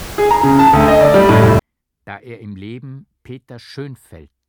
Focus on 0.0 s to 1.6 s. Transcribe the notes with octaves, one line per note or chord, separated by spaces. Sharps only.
G#4
A#5
C#3
A5
D2
D#5
D5
G3
A2
F1